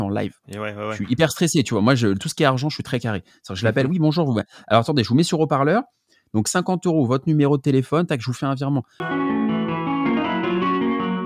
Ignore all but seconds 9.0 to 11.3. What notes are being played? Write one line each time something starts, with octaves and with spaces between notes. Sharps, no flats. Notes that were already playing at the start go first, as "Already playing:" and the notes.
Already playing: E3 F#4
C#4
A3
E3
E3
C#4
A#3 F4
D#4
F#3 E4
F#3 F4
C#4 F#4
A#3
F#3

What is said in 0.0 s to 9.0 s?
en live. Je suis hyper stressé, tu vois. Moi, je, tout ce qui est argent, je suis très carré. Je l'appelle, oui, bonjour. Vous... Alors, attendez, je vous mets sur haut-parleur. Donc 50 euros, votre numéro de téléphone, tac, je vous fais un virement.